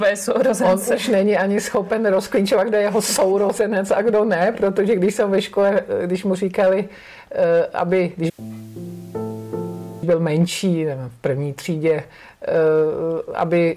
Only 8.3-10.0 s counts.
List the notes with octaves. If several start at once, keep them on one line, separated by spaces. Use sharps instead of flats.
A2
F3
A2 A4
F3 A4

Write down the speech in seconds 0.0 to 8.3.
svoje sourozence. On už není ani schopen rozklíčovat, kde je jeho sourozenec a kdo ne, protože když jsem ve škole, když mu říkali, eh, aby, když